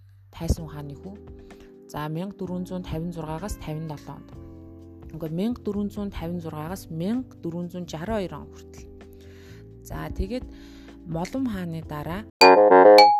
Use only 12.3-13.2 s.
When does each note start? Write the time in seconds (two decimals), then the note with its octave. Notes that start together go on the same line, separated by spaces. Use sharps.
12.41 F#2 A5
12.56 G#2
12.70 F#2
12.84 G#2
12.98 G#5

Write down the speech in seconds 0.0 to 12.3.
Тайсун хааны хүү. За 1456-аас 57 онд. Ингээд 1456-аас 1462 он хүртэл. За тэгээд Молон хааны дараа